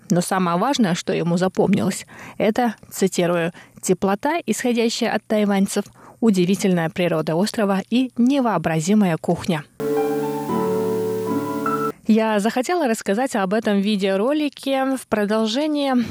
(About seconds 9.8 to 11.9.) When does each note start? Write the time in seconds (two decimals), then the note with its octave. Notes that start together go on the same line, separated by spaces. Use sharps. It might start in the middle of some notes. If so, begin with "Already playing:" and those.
Already playing: D3 A3 C#4
9.97 G5
10.23 A5
10.49 A2 F#3 A3 C#4 B5
11.26 D3 A3 C#4 B5
11.45 B5
11.66 E6